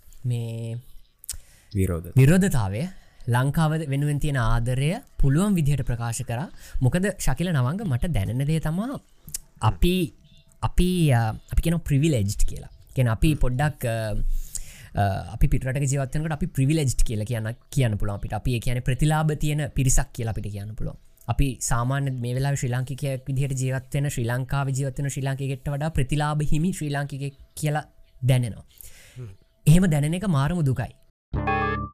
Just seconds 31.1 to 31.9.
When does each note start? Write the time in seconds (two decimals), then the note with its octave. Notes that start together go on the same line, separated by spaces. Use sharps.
31.33 C#2 G#2 D4
31.47 G#4 A4 G5 C#6 D#7
31.62 D6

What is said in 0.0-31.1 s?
මේ විරෝධ. විරෝධතාවය ලංකාව වෙනුවෙන් තියෙන ආදරය පුළුවන් විදිහට ප්‍රකාශ කර. මොකද ශකිල නවංග මට දැනනදේ තමා අපි අපි අපි කෙන ප්‍රවිලෙජ් කියලා. කෙන අපි පොඩ්ඩක් අපි පිට ජීවතනකට අපි ප්‍රවිලෙජ් කියල කියන්න කියන්න පුළන් අපිට අපි කියන ප්‍රතිලාබ තියෙන පිරිසක් කියලා අපිට කියන්න පුළුවන් අපි සාමාන්‍ය මේ වෙලා ශ්‍රී ලාංකිකයක් විදිහට ජීවත්වෙන ශ්‍රී ලංකාව ජීවත්වන ශ්‍රී ලාංකිකට වඩා ප්‍රතිලාබ හිමි ශ්‍රී ලාංකික කියලා දැනෙනවා. එහෙම දැනෙන එක මාරම දුකයි.